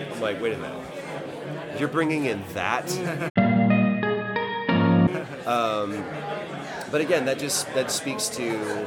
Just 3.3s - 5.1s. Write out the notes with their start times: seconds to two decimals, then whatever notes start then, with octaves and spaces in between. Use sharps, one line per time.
3.37 A#2 G3 F5
3.70 D#5
4.03 G#4
4.36 A#4
4.69 G#2 F3 A#3 C#4 A#4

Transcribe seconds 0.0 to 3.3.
I'm like, wait a minute, you're bringing in that.